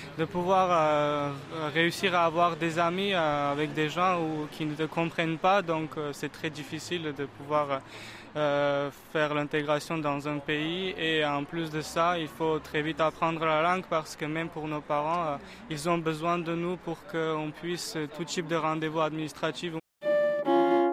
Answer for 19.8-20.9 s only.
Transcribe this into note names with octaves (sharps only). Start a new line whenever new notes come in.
D5
C#4 F4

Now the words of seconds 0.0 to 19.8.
de pouvoir réussir à avoir des amis avec des gens qui ne te comprennent pas. Donc c'est très difficile de pouvoir euh, faire l'intégration dans un pays et en plus de ça, il faut très vite apprendre la langue parce que même pour nos parents, euh, ils ont besoin de nous pour qu'on puisse euh, tout type de rendez-vous administratif ou